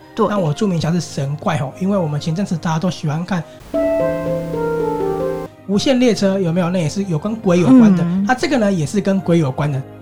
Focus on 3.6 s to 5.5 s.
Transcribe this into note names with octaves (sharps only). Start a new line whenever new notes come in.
D4 E5
E3 C5
E3 C5
D4 A#4
D4 A4
G4
E3
C5